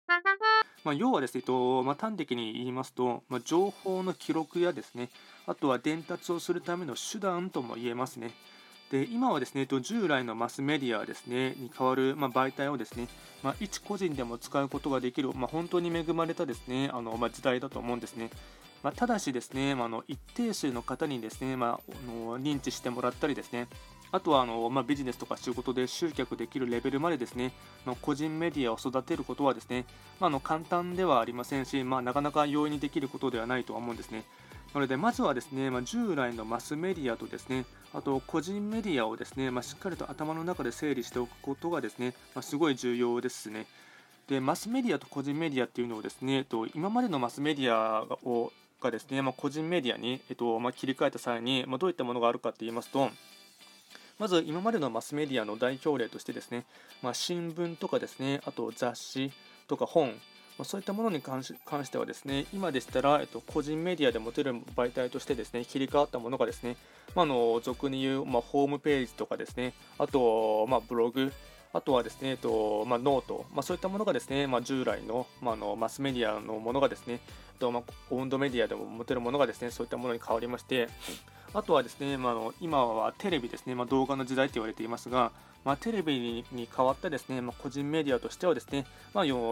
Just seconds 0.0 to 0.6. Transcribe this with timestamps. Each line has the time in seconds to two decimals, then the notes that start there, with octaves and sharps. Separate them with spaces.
0.09 F4
0.26 G4
0.42 A4